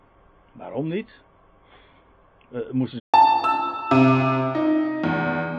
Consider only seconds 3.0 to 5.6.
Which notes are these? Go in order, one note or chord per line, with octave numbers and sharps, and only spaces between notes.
A5
E6
C3
D#4
E2